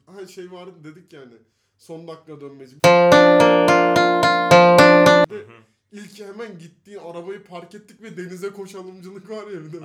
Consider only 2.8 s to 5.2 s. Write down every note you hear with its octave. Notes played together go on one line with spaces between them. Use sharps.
F3
D4
A#3
F4
F4
F4
F3
D4
D4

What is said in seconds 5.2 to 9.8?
Bir de Hı hı. ilk hemen gittiğin arabayı park ettik ve denize koşalımcılık var ya bir de.